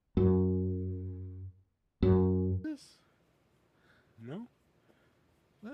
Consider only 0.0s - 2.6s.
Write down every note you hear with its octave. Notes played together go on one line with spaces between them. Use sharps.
F#2
F#2